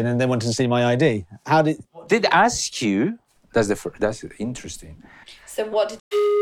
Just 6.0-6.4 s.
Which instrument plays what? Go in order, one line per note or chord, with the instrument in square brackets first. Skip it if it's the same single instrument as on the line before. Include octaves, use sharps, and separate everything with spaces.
[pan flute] G#4